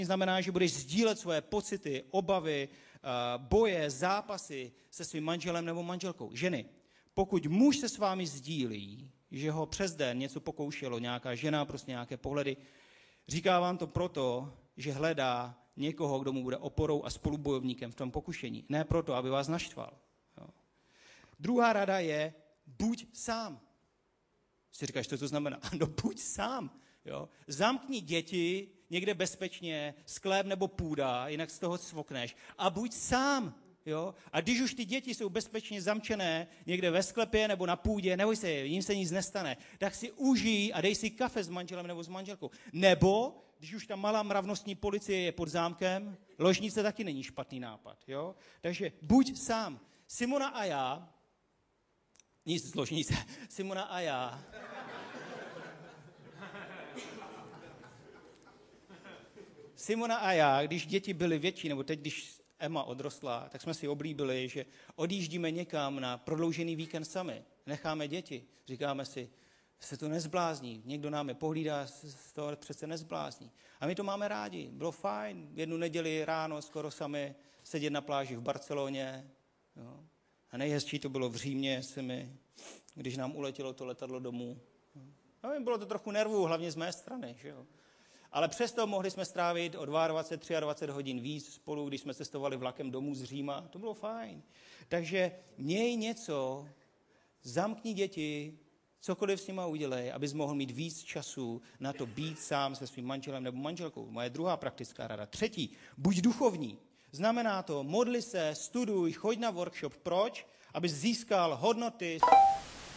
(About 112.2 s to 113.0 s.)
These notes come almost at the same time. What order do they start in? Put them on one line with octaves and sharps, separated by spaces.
B5 E5 G5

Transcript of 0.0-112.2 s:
znamená, že budeš sdílet svoje pocity, obavy, eh, boje, zápasy se svým manželem nebo manželkou. Ženy, pokud muž se s vámi sdílí, že ho přes den něco pokoušelo, nějaká žena, prostě nějaké pohledy, říká vám to proto, že hledá někoho, kdo mu bude oporou a spolubojovníkem v tom pokušení. Ne proto, aby vás naštval. Druhá rada je, buď sám. Si říkáš, co to znamená? No buď sám. Jo. Zamkni děti někde bezpečně, sklep nebo půda, jinak z toho svokneš. A buď sám. Jo? A když už ty děti jsou bezpečně zamčené někde ve sklepě nebo na půdě, neboj se, jim se nic nestane, tak si užij a dej si kafe s manželem nebo s manželkou. Nebo, když už ta malá mravnostní policie je pod zámkem, ložnice taky není špatný nápad. Jo? Takže buď sám. Simona a já, nic z ložnice, Simona a já, Simona a já, když děti byly větší, nebo teď, když Emma odrostla, tak jsme si oblíbili, že odjíždíme někam na prodloužený víkend sami. Necháme děti. Říkáme si, se to nezblázní. Někdo nám je pohlídá, se to přece nezblázní. A my to máme rádi. Bylo fajn. Jednu neděli ráno skoro sami sedět na pláži v Barceloně. Jo. A nejhezčí to bylo v Římě se mi, když nám uletělo to letadlo domů. No, bylo to trochu nervů, hlavně z mé strany. Že jo. Ale přesto mohli jsme strávit o 22, 23 hodin víc spolu, když jsme cestovali vlakem domů z Říma. To bylo fajn. Takže měj něco, zamkni děti, cokoliv s nima udělej, abys mohl mít víc času na to být sám se svým manželem nebo manželkou. Moje druhá praktická rada. Třetí, buď duchovní. Znamená to, modli se, studuj, choď na workshop. Proč? Aby získal hodnoty,